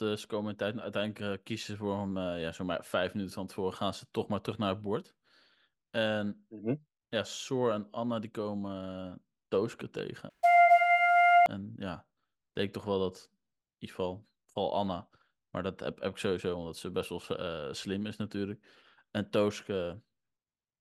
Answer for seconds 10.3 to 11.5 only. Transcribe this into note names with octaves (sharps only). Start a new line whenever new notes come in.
F5
F5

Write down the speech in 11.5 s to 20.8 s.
En ja, ik denk toch wel dat, in ieder geval, vooral Anna, maar dat heb, heb ik sowieso, omdat ze best wel uh, slim is natuurlijk. En Tooske,